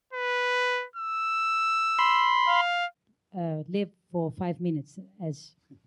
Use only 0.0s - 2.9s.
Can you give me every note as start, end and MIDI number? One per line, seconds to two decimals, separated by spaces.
0.13 0.85 71
0.96 2.35 88
1.99 2.61 83
1.99 2.61 84
2.48 2.86 77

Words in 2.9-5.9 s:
uh, live for five minutes, as